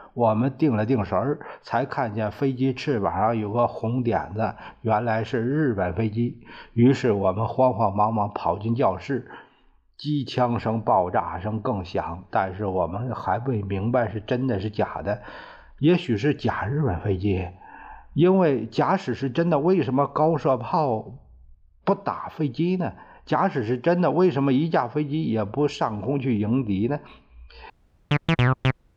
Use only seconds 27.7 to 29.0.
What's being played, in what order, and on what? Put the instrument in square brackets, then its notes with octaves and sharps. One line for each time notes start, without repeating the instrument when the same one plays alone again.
[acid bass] D3
E3
B2
C3
C3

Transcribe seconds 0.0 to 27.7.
我们定了定神儿，才看见飞机翅膀上有个红点子，原来是日本飞机。于是我们慌慌忙忙跑进教室。机枪声、爆炸声更响，但是我们还未明白是真的是假的。也许是假日本飞机，因为假使是真的，为什么高射炮不打飞机呢？假使是真的，为什么一架飞机也不上空去迎敌呢？